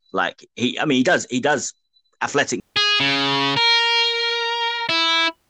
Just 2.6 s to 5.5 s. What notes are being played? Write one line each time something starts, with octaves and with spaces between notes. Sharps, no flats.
G#4
C#3
A#4
E4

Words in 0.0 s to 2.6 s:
like he. I mean, he does he does athletic